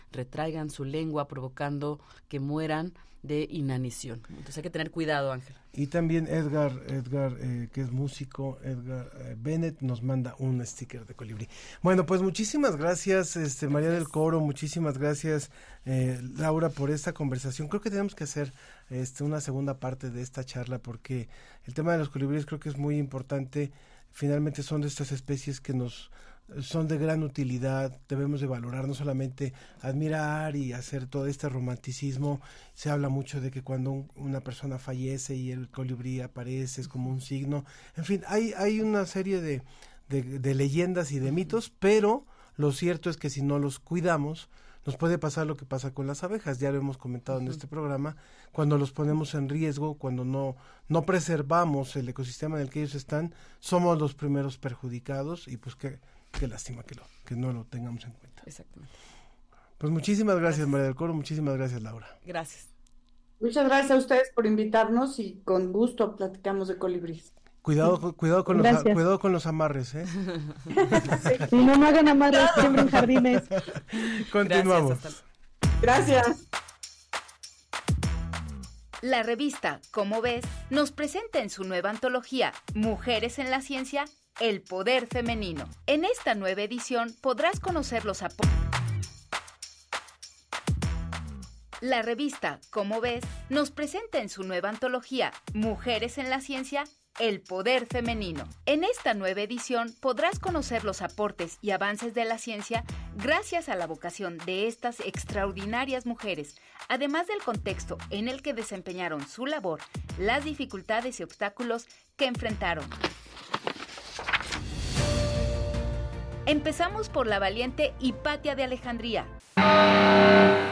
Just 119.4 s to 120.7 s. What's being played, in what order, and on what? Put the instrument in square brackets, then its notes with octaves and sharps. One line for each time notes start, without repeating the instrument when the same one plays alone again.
[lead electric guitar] G2 D#5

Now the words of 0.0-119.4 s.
retraigan su lengua provocando que mueran de inanición. Entonces hay que tener cuidado, Ángel. Y también Edgar, Edgar eh, que es músico, Edgar eh, Bennett, nos manda un sticker de colibrí. Bueno, pues muchísimas gracias, este María del Coro, muchísimas gracias, eh, Laura, por esta conversación. Creo que tenemos que hacer este, una segunda parte de esta charla porque el tema de los colibríes creo que es muy importante. Finalmente son de estas especies que nos son de gran utilidad, debemos de valorar, no solamente admirar y hacer todo este romanticismo, se habla mucho de que cuando una persona fallece y el colibrí aparece es como un signo, en fin, hay, hay una serie de, de leyendas y de mitos, pero lo cierto es que si no los cuidamos, nos puede pasar lo que pasa con las abejas, ya lo hemos comentado en este programa, cuando los ponemos en riesgo, cuando no, no preservamos el ecosistema en el que ellos están, somos los primeros perjudicados y pues qué, qué lástima que, lo, que no lo tengamos en cuenta. Exactamente. Pues muchísimas gracias, María del Coro, muchísimas gracias Laura. Gracias. Muchas gracias a ustedes por invitarnos y con gusto platicamos de colibríes. Cuidado, cuidado con los cuidado con los amarres, ¿eh? Y no me hagan amarres, siempre en jardines. Continuamos. Gracias. La revista, como ves, nos presenta en su nueva antología Mujeres en la Ciencia, el poder femenino. En esta nueva edición podrás conocer los aportes. La revista, como ves, nos presenta en su nueva antología Mujeres en la Ciencia, el poder femenino. En esta nueva edición podrás conocer los aportes y avances de la ciencia gracias a la vocación de estas extraordinarias mujeres, además del contexto en el que desempeñaron su labor, las dificultades y obstáculos que enfrentaron. Empezamos por la valiente Hipatia de Alejandría.